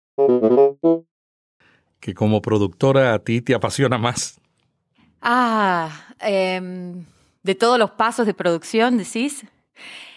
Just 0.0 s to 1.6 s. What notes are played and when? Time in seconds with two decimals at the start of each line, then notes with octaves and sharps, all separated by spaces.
0.18 C#3
0.28 B2
0.42 A2
0.49 B2
0.57 C#3
0.84 E3